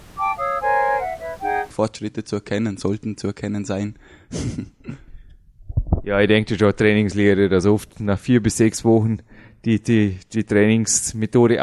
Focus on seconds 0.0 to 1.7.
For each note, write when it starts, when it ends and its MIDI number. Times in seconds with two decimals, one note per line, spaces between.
0.18 0.32 79
0.18 0.32 81
0.18 0.32 86
0.38 0.58 73
0.38 0.58 77
0.38 0.58 87
0.38 0.58 88
0.61 1.01 70
0.61 1.01 72
0.61 1.01 73
0.61 1.01 80
1.01 1.13 76
1.01 1.13 78
1.18 1.32 71
1.18 1.32 73
1.18 1.32 76
1.41 1.60 63
1.41 1.60 68
1.41 1.60 78
1.41 1.60 79